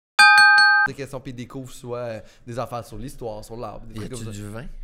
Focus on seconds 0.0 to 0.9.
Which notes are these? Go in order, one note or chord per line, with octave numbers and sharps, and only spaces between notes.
G#5 D#6 G6
G6
G6